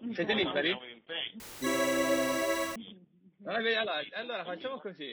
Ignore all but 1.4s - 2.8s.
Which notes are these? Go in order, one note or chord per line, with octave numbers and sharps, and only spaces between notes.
C3 E4 C#5 B6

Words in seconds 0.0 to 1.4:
Siete liberi?